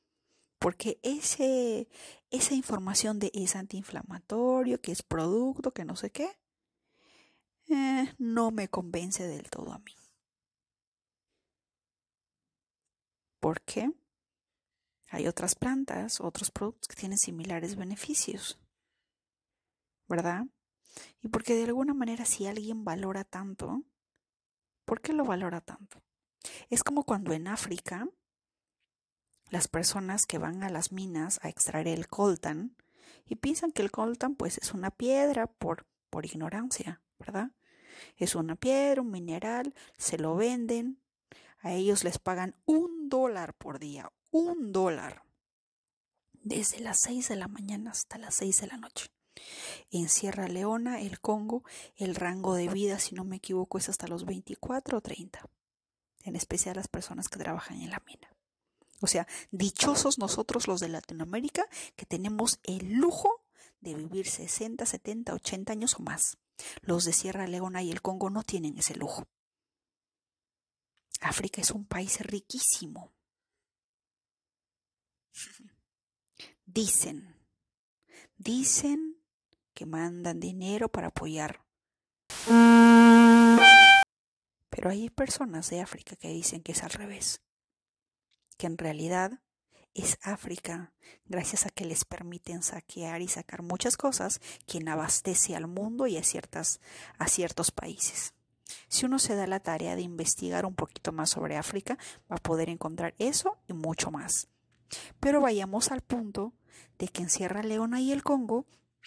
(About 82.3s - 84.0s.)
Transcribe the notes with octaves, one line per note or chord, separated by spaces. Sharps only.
A#3
G5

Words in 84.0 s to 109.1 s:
pero hay personas de África que dicen que es al revés, que en realidad es África, gracias a que les permiten saquear y sacar muchas cosas, quien abastece al mundo y a, ciertas, a ciertos países. Si uno se da la tarea de investigar un poquito más sobre África, va a poder encontrar eso y mucho más. Pero vayamos al punto de que en Sierra Leona y el Congo